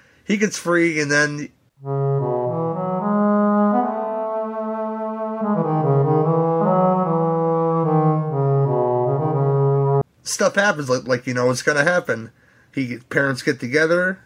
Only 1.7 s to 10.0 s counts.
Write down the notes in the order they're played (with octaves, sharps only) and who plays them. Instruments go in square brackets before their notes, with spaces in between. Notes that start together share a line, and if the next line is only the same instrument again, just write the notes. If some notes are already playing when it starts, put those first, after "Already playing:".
[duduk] C#3
B2
E3
F#3
G#3
B3
A3
G#3
E3
D#3
C#3
D#3
E3
G#3
F#3
F#3
E3
D#3
C#3
B2
C#3
D#3
C#3